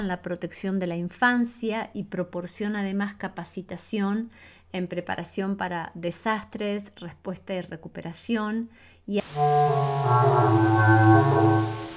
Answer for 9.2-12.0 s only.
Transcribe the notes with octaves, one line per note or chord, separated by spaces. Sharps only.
D3
C#3
B2
C#3
B2
A2
A2
A2
A2
C#3
A2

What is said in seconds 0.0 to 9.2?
en la protección de la infancia y proporciona además capacitación en preparación para desastres, respuesta y recuperación y